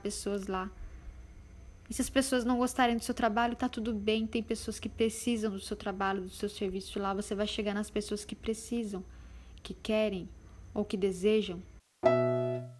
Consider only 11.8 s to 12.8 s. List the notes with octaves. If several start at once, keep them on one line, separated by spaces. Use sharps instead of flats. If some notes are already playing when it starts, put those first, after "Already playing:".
B2 E5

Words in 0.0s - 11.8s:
pessoas lá? E se as pessoas não gostarem do seu trabalho, tá tudo bem. Tem pessoas que precisam do seu trabalho, do seu serviço lá. Você vai chegar nas pessoas que precisam, que querem ou que desejam